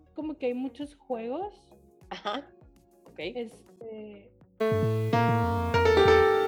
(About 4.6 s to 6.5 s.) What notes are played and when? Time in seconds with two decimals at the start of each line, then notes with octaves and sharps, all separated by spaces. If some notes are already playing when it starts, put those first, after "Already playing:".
Already playing: A3
4.72 G2
4.83 A2
5.13 A2 A#3
5.21 A#2
5.29 A2
5.43 F2
5.51 G2
5.58 F2
5.74 F2 A#4
5.85 E2 A4
5.97 G4
6.05 E2 A4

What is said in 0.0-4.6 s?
como que hay muchos juegos. Ajá, ok. Este,